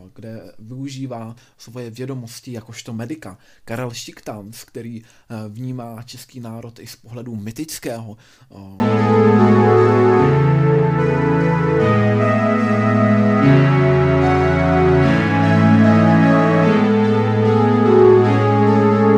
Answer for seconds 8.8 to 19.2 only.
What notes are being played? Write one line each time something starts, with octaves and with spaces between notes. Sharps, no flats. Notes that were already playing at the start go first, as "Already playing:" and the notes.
Already playing: A2 G#3 B3 A4
G#4
F#4
A4
E2 C#3 E3 A4
B4
B4
A2 G#3 B3 D#5
E5
E5
E2 C#3 F#3 C#4
F#5
G#2 E3 A3 C#4 G#5
E5
D#5
C#5
A2 G#3 B3 A4
A4
G#4
F#4
A2 G#3 C#4 G#4
A4